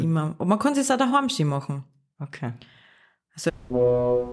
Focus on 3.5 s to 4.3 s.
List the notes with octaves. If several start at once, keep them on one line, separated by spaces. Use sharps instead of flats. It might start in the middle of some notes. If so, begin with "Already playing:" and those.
B2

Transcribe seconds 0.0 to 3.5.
Mhm. immer. Und man kann es auch daheim stehen machen. Okay. Also